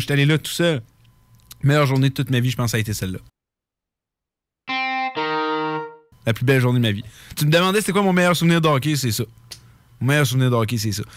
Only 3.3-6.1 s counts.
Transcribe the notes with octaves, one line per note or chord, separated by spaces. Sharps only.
C4
D#3 A#4